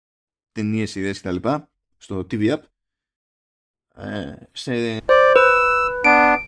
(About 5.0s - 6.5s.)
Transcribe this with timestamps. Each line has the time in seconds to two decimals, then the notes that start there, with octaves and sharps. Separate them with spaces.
5.09 C5 D5
5.36 B4 E6
6.04 B3 D4 D7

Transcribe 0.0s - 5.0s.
ταινίες, ιδέες κτλ στο TV App. Ε, σε